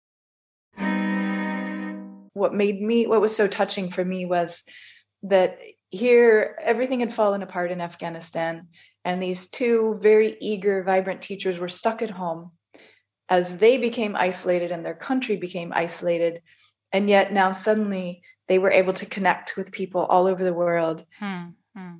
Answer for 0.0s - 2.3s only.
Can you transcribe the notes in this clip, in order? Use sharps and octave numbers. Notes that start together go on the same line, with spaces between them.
G3 B3 C4 D#4